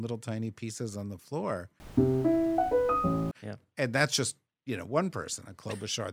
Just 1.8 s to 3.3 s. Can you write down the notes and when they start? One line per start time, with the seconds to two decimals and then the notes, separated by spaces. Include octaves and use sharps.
1.97 C3
2.24 E4
2.58 F#5
2.71 B4
2.89 D#6
3.04 A1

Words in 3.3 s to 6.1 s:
Yeah. and that's just you know one person, a Klobuchar.